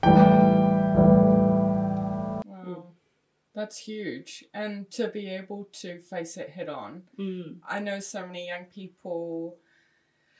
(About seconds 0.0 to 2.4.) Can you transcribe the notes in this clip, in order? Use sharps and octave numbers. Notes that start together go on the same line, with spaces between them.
A2 E3 G3 G5
A2 E3 G3